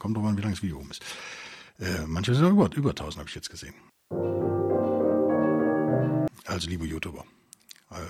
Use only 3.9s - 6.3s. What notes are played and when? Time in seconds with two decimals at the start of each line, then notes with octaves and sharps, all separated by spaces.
4.11 G2 F3 C4 G4 A#4
4.40 G2 F3 C4 G4 A#4
4.70 G3 A#3 D#4 G4 C5
5.00 G3 A#3 D#4 G4 C5
5.29 D#3 A#3 D#4 G4 C#5
5.59 D#3 A#3 D#4 G4 C#5
5.88 C3 D#3 G3